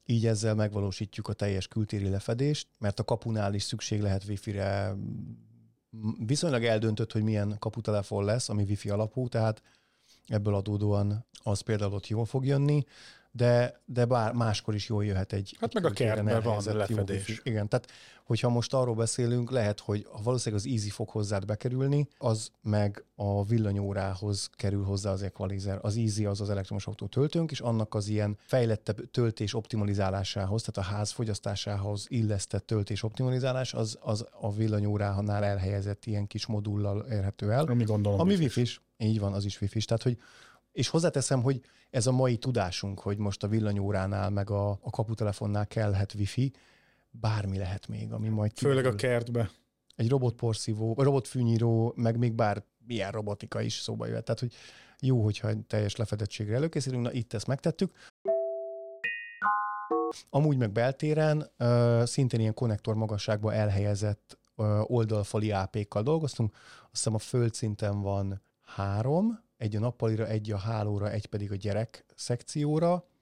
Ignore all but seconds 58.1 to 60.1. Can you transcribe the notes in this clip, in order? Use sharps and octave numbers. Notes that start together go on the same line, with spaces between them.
G4 E5
A#6 B6 D#7 F7
G#5 C6 D#6 F6 F#6
E4 A#4 F#5 C#6